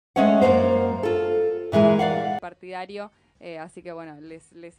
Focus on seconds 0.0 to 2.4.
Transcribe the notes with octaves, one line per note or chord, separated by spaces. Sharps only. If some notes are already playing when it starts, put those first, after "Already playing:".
G#3 A3 C#4 C#5 F#5
F#2 A#2 A#3 C5
F4 A4
A#2 E3 G#3 A#4
D5 F5 F#5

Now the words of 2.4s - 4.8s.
partidario, así que bueno, les, les